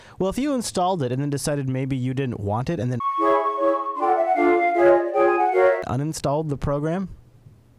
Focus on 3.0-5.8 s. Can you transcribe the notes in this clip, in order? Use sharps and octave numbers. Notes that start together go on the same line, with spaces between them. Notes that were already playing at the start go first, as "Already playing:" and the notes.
Already playing: C#6
E4 G#4 C#5
E4 G#4 C#5
D4 F4 A4 G5 C6
F#5
E5
F#5
D4 F4 A4 F5
F4 G#4 C#5 E5
D#5
D5
D5
F4 G#4 C#5 G5
G#5
F#5
F#4 A#4 C#5 F5
E5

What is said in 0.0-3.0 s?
Well, if you installed it and then decided maybe you didn't want it and then